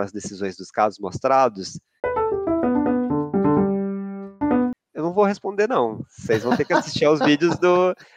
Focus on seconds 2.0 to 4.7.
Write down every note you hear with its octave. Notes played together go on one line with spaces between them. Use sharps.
B4
A4
G4
E4
B3
D4
B3
D3
G3
D3
G3
D4
B3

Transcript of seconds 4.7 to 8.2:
eu não vou responder não. Vocês vão ter que assistir aos vídeos do,